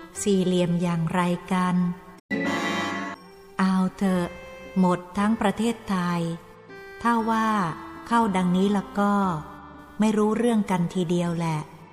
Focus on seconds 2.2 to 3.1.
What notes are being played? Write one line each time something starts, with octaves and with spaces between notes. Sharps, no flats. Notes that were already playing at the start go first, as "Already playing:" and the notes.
F3 A3 C#4 B6
G2 E3 F4